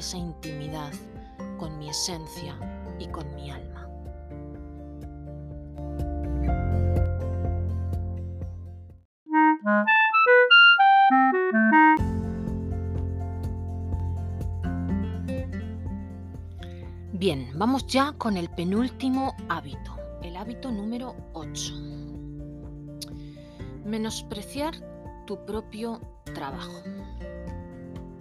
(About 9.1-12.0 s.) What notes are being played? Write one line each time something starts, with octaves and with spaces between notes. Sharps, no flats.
D#4
G#3
A5
E6
B4
F6
G5
C4
F#4
A3
D#4